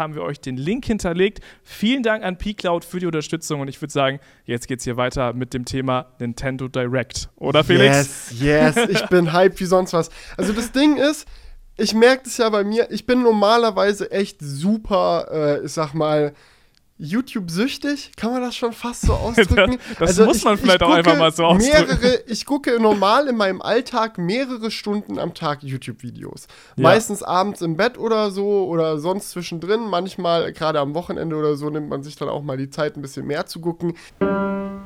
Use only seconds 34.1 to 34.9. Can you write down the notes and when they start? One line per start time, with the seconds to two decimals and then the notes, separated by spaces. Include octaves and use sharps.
34.21 G3